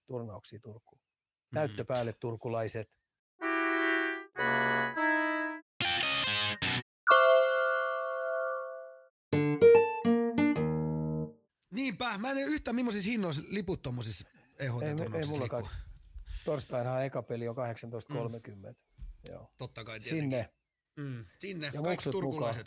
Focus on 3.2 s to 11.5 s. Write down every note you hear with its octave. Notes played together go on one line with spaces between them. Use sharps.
E4 F#4 G4
C#2 C3 A#3 F#4 G#4 B5
D#4 E4
F4 G5
C#4 D#5
G#3 C5
F#2 B2
C5 E5 C#6 D6 F6 F#6
D3
A#4
A5
A#3
D4
D#2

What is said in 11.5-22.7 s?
Niinpä, mä en yhtään millaisissa hinnoissa liput tuommoisissa EHT-turnauksissa ei, ei mullakaan. Torstainahan eka peli on 18.30. Mm. Joo. Totta kai tietenkin. Sinne. Mm, sinne, ja kaikki turkulaiset.